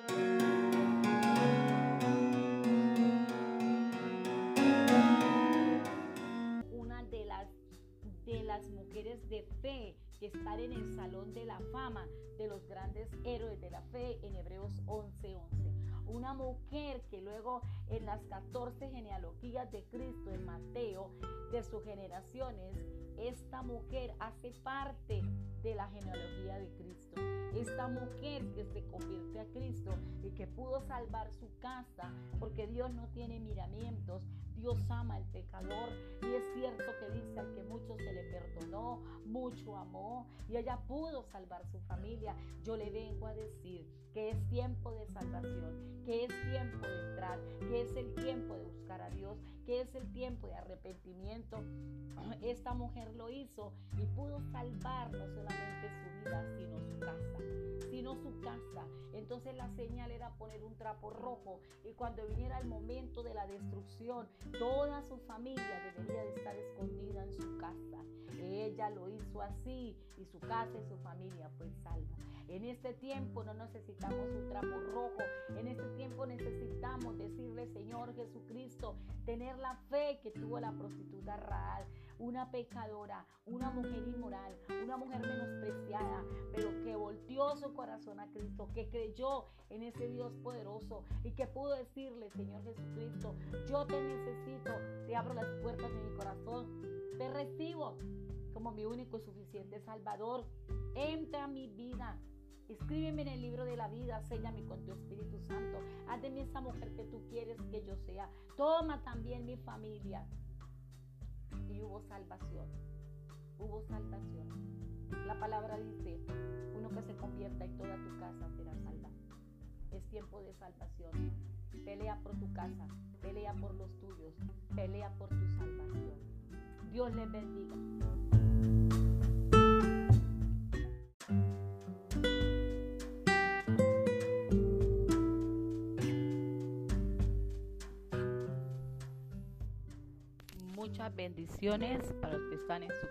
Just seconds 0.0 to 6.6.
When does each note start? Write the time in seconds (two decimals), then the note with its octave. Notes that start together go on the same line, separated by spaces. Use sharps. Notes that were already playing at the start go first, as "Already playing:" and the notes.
Already playing: A#3
0.08 F#3
0.40 A#2
0.72 F#2
1.04 G#3
1.23 A#3
1.36 C#3 B3
1.68 F#2
2.00 B2 B3
2.33 B2
2.64 A#3
2.96 A#3
3.29 B2
3.60 A#3
3.92 F#3
4.25 B2
4.56 G#2 A#3 C#4
4.88 A#3 B3 D#4
5.21 E3
5.53 G#2
5.85 F#2
6.16 A#3